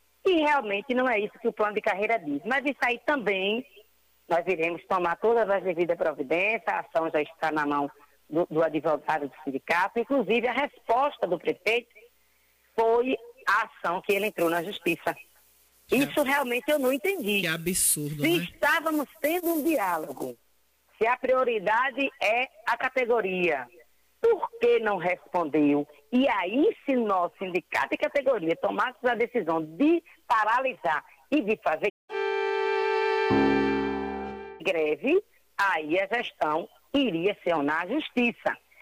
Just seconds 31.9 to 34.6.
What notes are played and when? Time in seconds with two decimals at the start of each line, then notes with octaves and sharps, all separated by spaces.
32.11 G4 A4
33.30 C#2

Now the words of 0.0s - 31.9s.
E realmente não é isso que o plano de carreira diz. Mas isso aí também nós iremos tomar todas as devidas providências, a ação já está na mão do, do advogado do sindicato, inclusive a resposta do prefeito foi a ação que ele entrou na justiça. Isso realmente eu não entendi. Que absurdo, Se né? estávamos tendo um diálogo, se a prioridade é a categoria, por que não respondeu? E aí, se nosso sindicato e categoria tomasse a decisão de paralisar e de fazer